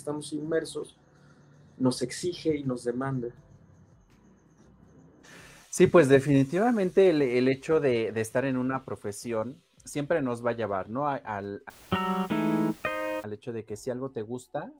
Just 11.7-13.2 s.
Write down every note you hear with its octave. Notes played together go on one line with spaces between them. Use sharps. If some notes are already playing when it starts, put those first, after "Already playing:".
F#3 G3 F#4 A#5 E6
E3 G#3 A3 D#4 E4
D#4 C5 D#5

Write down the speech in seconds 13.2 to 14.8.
hecho de que si algo te gusta,